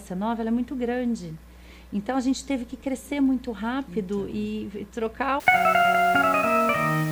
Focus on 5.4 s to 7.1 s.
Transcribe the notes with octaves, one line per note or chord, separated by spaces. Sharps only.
F#5
F#3 F5
E5
F5
F#3
F5
C#4 F5
E5
D#5
A#3 E5
D5
D#3 D#5